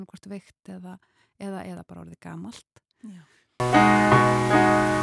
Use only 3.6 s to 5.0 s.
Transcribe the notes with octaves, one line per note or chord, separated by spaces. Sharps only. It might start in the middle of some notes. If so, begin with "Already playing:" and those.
Already playing: B2
G#3 D#4 F#4
B2
G#3 D#4 F#4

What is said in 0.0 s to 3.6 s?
annarkvært veikt eða, eða, eða bara orðið gamalt. Já.